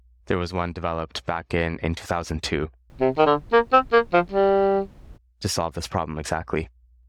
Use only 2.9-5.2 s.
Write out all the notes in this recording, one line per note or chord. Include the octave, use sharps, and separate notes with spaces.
C3
D#3
D3
A#3
C4
A#3
F3
G3